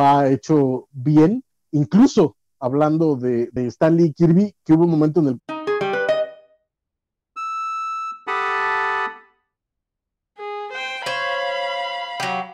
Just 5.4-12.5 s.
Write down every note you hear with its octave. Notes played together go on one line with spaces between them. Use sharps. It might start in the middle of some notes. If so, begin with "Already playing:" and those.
D#4
G#4
G3
B4
D#5
E6
G4 A4 F#5 A5 B5 D#6
G#4
C5 G5
C5 C#5 F5 B5
F#3 G4